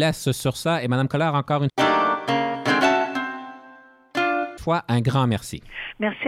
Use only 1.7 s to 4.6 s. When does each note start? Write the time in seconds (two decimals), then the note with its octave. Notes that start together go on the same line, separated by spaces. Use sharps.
1.78 F#3 A3 A#3 D4 D#4 G4
2.28 C#3 A#3
2.65 B2 D3 D#3 G#3 C4 G#4
2.81 C#4 F#4 E5 A5
3.15 C4
4.15 D4 F4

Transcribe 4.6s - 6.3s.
fois, un grand merci. Merci